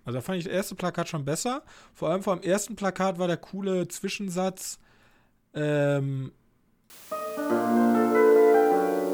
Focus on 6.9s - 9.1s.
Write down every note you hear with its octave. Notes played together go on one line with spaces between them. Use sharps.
D#5
D4
A#2
C5
A4
B4
F5
G5
F#2